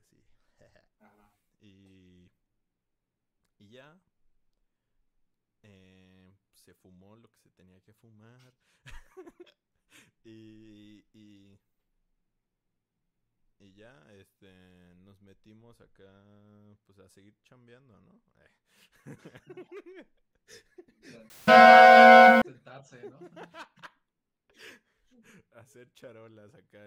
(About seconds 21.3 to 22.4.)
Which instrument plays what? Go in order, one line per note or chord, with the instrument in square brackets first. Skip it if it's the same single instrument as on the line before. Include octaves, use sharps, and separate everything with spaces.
[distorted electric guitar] A#3 [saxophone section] C5 E5 [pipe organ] F#5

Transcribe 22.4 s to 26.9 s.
Sentarse, ¿no? hacer charolas acá,